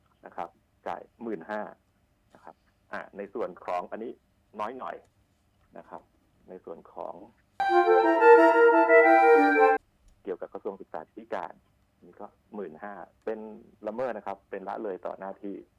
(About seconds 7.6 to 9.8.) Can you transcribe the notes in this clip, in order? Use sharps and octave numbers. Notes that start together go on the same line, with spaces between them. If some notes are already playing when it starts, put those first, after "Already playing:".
Already playing: G5
F4
A4 C5
A5
E4 A#5
A#4 A5
E4 A#5
A#4 A#5
E4 A5
A#4 E5
E4 G5
A#4
D4
A4 C5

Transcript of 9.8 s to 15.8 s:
เกี่ยวกับกระทรวงศึกษาธิการนี่ก็หมื่นห้าเป็นละเมิดนะครับ เป็นละเลยต่อหน้าที่